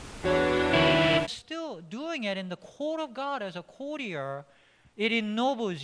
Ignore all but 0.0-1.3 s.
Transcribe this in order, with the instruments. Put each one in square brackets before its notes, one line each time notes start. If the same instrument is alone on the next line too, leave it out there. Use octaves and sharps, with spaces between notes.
[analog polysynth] E2 F#4 C#5 [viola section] E3 D4
[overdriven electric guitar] D#3 E4